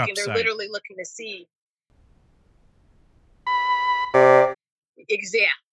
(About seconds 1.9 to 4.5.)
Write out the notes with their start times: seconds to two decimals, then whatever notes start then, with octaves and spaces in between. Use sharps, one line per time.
3.47 B5
4.14 C3 D5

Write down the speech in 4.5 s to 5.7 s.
Exact.